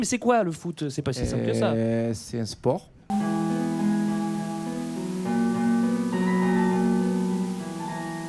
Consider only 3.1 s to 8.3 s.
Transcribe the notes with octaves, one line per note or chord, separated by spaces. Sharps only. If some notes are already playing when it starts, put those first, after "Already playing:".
Already playing: G#3 G5
E3
B3
G#3 G#5
E3
E3
B3
F#3
A#2
A#2
B3
F#3 A#5
B5
A#2 A#5
A5
A#2
B3
G3
E3
A5
E3 A#5